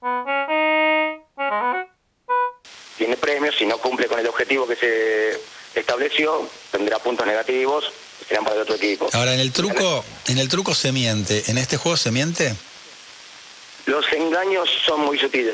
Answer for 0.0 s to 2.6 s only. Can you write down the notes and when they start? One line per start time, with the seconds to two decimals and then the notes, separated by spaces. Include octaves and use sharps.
0.03 B3
0.26 C#4
0.48 D#4
1.39 C#4
1.50 G#3
1.61 B3
1.72 F#4
2.29 B4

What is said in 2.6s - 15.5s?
tiene premios. Si no cumple con el objetivo que se estableció, tendrá puntos negativos, que serán para el otro equipo. Ahora, en el truco, en el truco se miente. ¿En este juego se miente? Los engaños son muy sutiles.